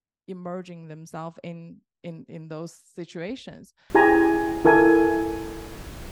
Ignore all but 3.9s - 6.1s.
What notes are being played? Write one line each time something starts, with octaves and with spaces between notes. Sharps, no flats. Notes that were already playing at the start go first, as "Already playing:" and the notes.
E4 G4 G#4 G#5 A#5
E4 A4 A#4 G#5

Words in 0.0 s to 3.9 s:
immersing themselves in in in those situations